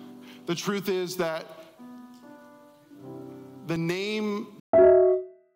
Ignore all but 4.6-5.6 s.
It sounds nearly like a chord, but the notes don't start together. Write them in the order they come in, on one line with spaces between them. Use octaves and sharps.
E5 F#4 D#5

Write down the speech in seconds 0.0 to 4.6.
the truth is that the name